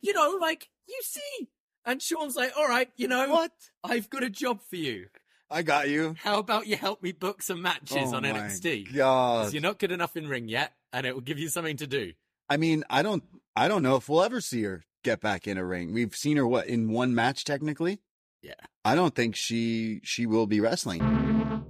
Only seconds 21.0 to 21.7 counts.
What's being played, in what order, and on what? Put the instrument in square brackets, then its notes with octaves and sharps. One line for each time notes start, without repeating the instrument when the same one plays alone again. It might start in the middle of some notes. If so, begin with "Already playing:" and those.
Already playing: [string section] C#2 C3 D#3 [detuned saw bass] A3